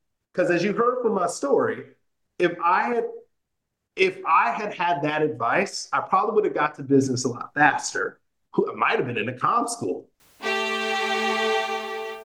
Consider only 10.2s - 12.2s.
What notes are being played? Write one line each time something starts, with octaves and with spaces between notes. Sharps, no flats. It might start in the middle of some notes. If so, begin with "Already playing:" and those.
A3 G4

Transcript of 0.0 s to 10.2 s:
Because as you heard from my story, if I had if I had had that advice, I probably would have got to business a lot faster. I might have been in a com school.